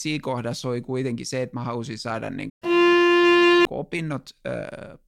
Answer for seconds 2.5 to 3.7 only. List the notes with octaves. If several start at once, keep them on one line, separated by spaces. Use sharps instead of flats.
F4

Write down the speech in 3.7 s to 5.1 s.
kuin opinnot äh,